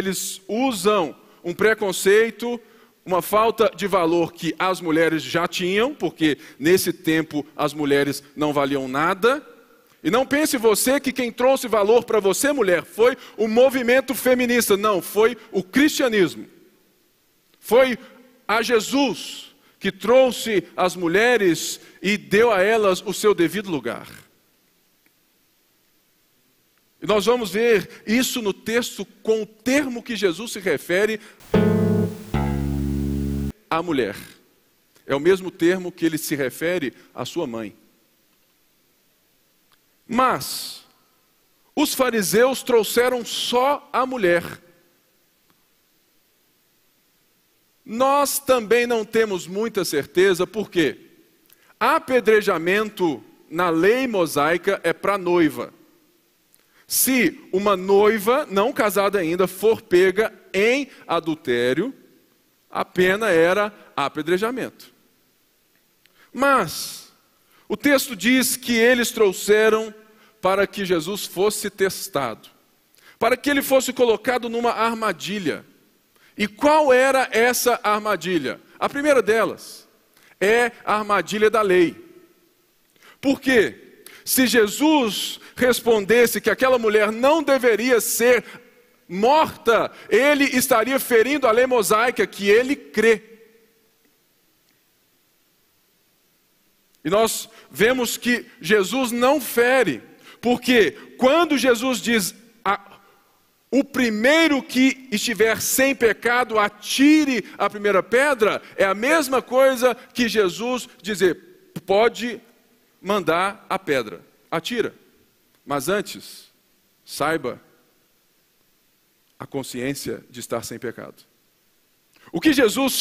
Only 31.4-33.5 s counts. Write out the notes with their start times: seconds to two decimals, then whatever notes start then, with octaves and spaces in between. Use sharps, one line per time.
31.54 G#2 F3 G#3 A3
32.34 C#2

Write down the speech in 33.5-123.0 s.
à mulher. É o mesmo termo que ele se refere à sua mãe. Mas, os fariseus trouxeram só a mulher. Nós também não temos muita certeza, porque apedrejamento na lei mosaica é para noiva. Se uma noiva não casada ainda for pega em adultério, a pena era apedrejamento. Mas o texto diz que eles trouxeram para que Jesus fosse testado, para que ele fosse colocado numa armadilha. E qual era essa armadilha? A primeira delas é a armadilha da lei. Por quê? Se Jesus respondesse que aquela mulher não deveria ser morta, ele estaria ferindo a lei mosaica que ele crê. E nós vemos que Jesus não fere, porque quando Jesus diz o primeiro que estiver sem pecado, atire a primeira pedra, é a mesma coisa que Jesus dizer, pode mandar a pedra, atira. Mas antes, saiba a consciência de estar sem pecado. O que Jesus